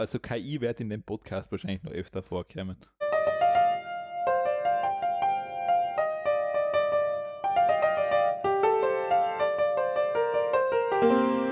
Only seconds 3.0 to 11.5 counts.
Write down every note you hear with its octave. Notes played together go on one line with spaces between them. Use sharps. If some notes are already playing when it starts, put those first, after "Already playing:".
Already playing: D5
D#5
D#5
F5
F5
C5
D5
F5
G5
F5
G5
F5
D#5
D5
D5
D5
D5
G5
F5
D#5
D#5
D5
D5
G4
A4
C5
F5
D5
D5
C5
D5
A#4
D5
C5
A#4
G4
A#3
C4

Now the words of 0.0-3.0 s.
also KI wird in dem Podcast wahrscheinlich noch öfter vorkommen.